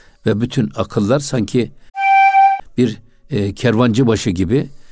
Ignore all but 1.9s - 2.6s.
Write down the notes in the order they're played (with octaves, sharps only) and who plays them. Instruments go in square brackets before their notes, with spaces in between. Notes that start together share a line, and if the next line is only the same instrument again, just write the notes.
[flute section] G5